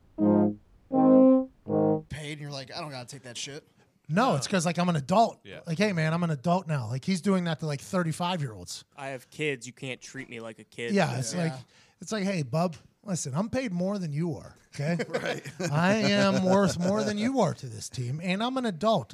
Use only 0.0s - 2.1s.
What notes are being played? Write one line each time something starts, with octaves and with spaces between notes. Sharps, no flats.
G#2 F3 D#4
G#2 D#3 C4
G#2 D#3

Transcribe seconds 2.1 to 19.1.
paid and you're like, I don't gotta take that shit? No, it's uh, because like I'm an adult. Yeah. Like, hey man, I'm an adult now. Like he's doing that to like 35 year olds. I have kids. You can't treat me like a kid. Yeah, it's like it's like, hey, bub, listen, I'm paid more than you are. Okay, right. I am worth more than you are to this team, and I'm an adult.